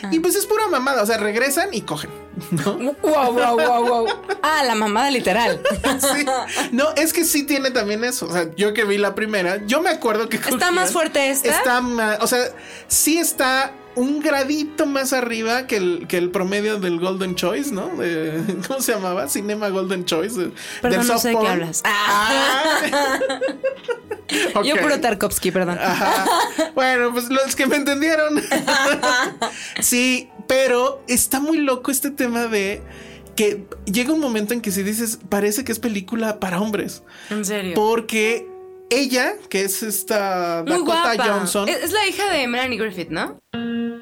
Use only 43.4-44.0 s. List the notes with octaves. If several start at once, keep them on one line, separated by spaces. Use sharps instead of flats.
A#3